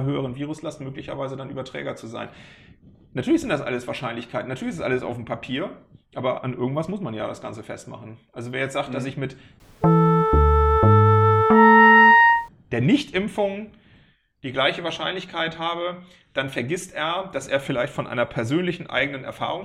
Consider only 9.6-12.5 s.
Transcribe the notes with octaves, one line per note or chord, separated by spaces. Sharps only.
E3 A4
D2
G#2
A3 A#5